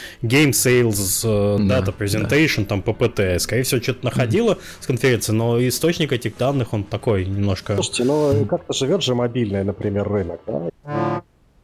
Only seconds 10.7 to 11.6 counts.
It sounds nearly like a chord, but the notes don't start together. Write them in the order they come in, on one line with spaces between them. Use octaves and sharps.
D3 A2 F3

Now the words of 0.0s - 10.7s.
Game Sales, э, Data Presentation, да. там PPT. Скорее всего, что-то находило mm-hmm. с конференции, но источник этих данных, он такой немножко... Слушайте, ну как-то живет же мобильный, например, рынок, да?